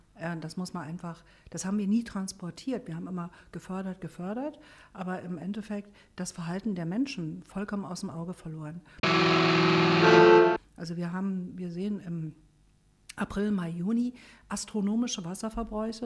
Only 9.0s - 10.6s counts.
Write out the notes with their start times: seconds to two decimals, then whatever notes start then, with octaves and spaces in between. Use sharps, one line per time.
9.04 E3 F#3
10.00 F3 A3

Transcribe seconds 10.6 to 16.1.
Also wir haben, wir sehen im April, Mai, Juni astronomische Wasserverbräuche.